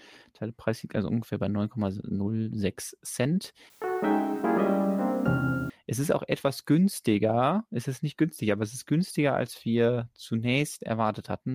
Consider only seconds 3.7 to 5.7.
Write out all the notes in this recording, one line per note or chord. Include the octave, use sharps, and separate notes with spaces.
F#4 A4
G#3 C#4 D#4 E5 G5
G3 A#3 E4 F4 G#4
G3 G#3 C#4 D#5 E5
A#3 C4 D4
E2 G#2 C3 C#4 F6